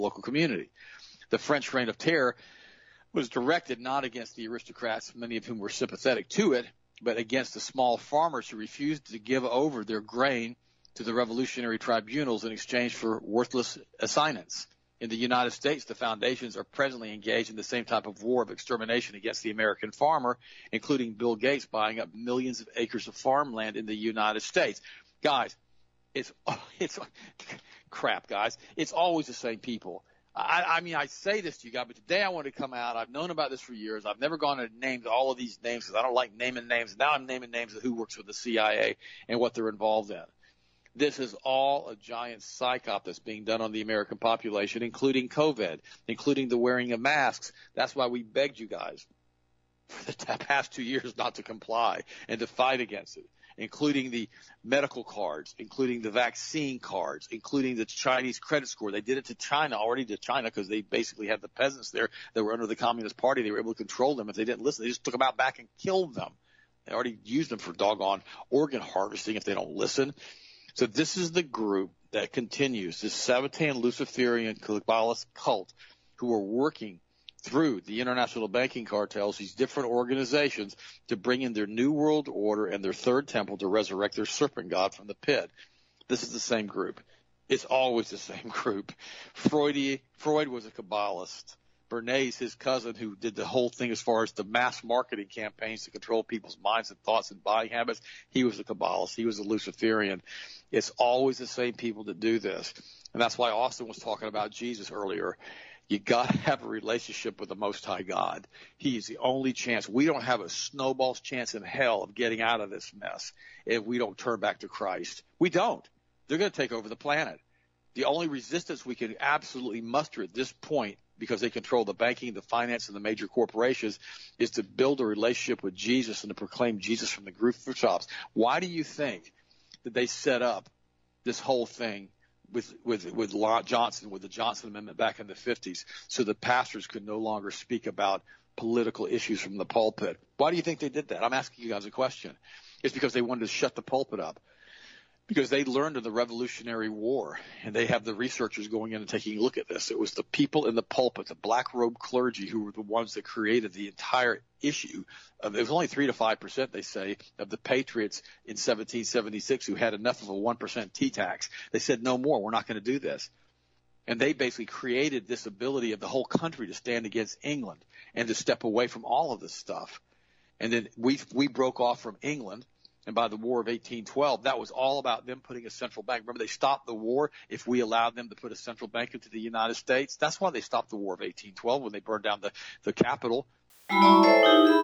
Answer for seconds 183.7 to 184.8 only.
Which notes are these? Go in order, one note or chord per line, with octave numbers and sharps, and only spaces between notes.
G3 G#3 E4 F#4 B5
E4 D5 E5 A5 A#5 C#6
A4 C5 C#5 E5 G#5
D#4 E4 G4
G#4 E5 B5